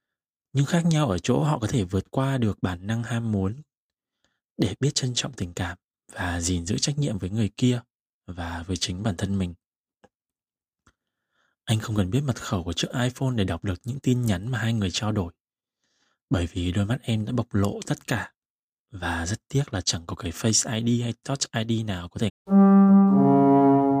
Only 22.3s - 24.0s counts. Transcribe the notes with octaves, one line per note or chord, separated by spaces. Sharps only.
G3
C#3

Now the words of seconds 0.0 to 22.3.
Nhưng khác nhau ở chỗ họ có thể vượt qua được bản năng ham muốn để biết trân trọng tình cảm và gìn giữ trách nhiệm với người kia và với chính bản thân mình. Anh không cần biết mật khẩu của chiếc iPhone để đọc được những tin nhắn mà hai người trao đổi. Bởi vì đôi mắt em đã bộc lộ tất cả. Và rất tiếc là chẳng có cái Face ID hay Touch ID nào có thể